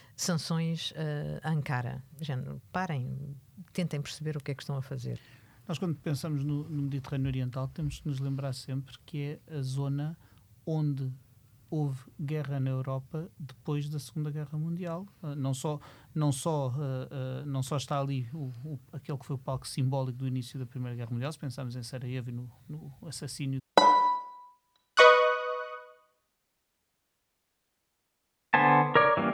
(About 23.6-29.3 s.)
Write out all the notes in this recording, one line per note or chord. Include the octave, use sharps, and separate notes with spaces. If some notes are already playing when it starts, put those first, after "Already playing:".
B5
B4 D#5 C#6 D#6 F#6
D3 B3 C5 G#5 A5
A#4 C#5 D5
E3 G3 A#3 C#4